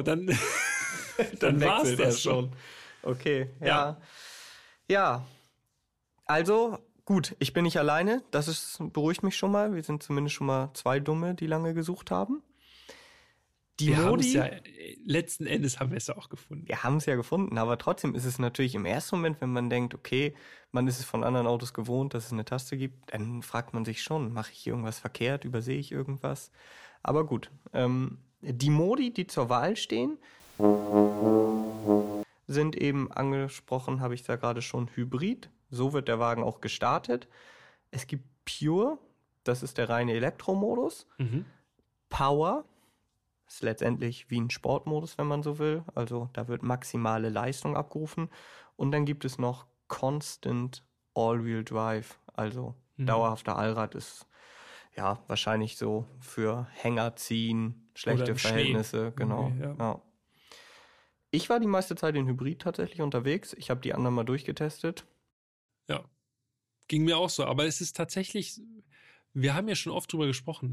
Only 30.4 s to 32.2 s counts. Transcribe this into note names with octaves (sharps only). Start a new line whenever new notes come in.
G#2
G#2
A2
G#2